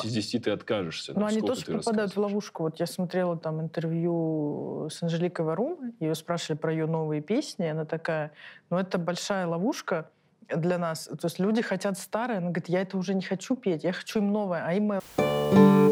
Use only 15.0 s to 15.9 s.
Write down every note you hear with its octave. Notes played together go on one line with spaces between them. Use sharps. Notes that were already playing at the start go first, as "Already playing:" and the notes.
D2 D5
D3 G3